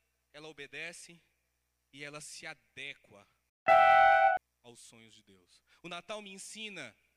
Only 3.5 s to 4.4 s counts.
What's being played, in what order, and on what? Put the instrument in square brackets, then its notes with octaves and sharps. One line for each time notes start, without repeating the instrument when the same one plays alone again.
[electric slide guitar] E5 [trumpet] F#5 [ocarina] G5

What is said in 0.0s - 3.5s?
ela obedece e ela se adequa